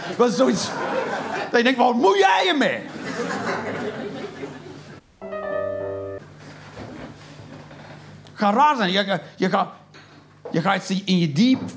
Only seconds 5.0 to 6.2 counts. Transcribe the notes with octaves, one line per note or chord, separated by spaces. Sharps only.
G3 E5
D#5
D5
G2 D#5
G2